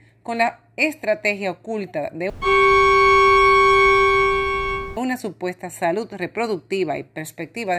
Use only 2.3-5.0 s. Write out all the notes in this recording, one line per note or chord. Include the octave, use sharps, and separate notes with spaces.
G4 C#6